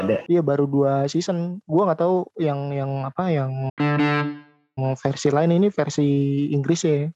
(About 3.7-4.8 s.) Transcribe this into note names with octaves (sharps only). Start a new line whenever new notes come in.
D3
D3